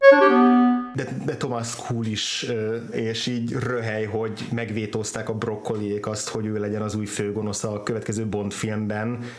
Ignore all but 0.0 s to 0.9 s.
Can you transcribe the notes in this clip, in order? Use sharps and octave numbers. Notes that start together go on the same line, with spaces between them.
C#5
D4
G4
B3